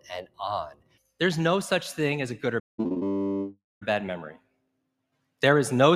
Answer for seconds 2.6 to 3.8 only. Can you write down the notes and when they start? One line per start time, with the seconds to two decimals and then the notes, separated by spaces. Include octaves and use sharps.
2.79 A2
2.84 F2
2.90 F#2
2.95 F2
3.01 G2